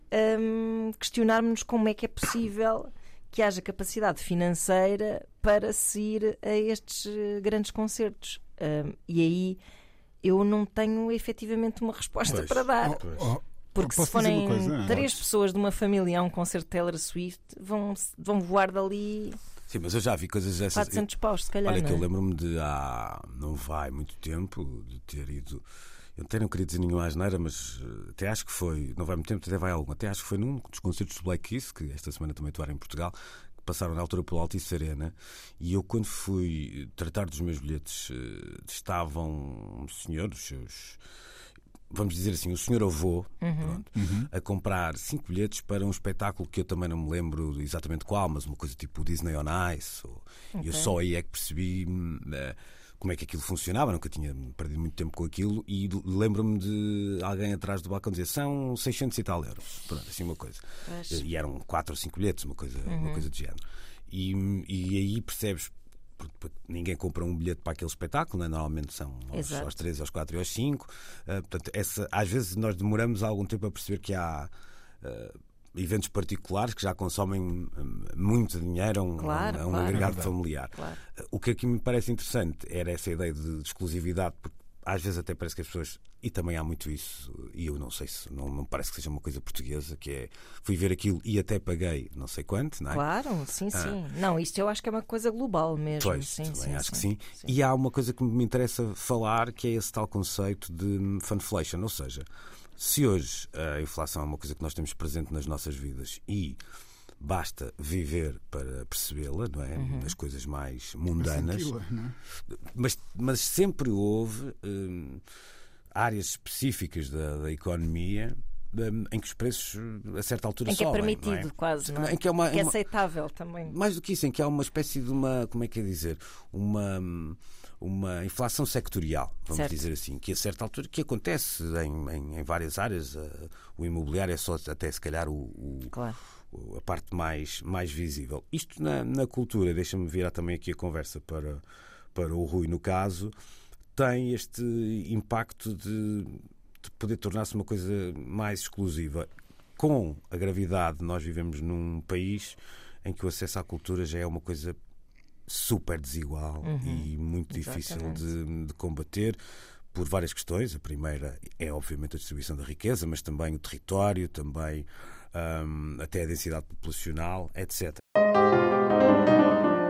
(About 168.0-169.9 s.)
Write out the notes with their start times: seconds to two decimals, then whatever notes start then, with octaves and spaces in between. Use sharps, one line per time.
168.15 G#3 D#5
168.34 G#2 G4
168.52 B2 F4
168.71 G#3 G4
168.90 G#2 D#4
169.00 C4
169.08 G3 D4
169.27 B2 D#4
169.39 D4
169.45 G#3
169.51 D#4
169.64 F3 D4